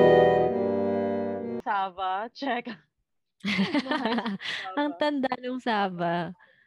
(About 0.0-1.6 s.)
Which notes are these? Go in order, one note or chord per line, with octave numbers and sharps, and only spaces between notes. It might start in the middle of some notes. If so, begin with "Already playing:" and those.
Already playing: E2 B2 G3 B3 D#5
G2 G3 A#3
B2 A#3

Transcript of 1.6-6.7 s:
Sava? Check. Ang tanda ng Saba.